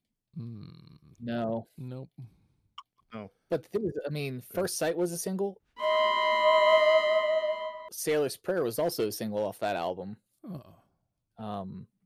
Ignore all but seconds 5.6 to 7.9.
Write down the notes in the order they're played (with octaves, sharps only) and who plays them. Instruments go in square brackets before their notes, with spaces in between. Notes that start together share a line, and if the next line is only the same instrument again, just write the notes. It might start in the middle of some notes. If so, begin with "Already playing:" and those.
[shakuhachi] D#5 [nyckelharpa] B5 C6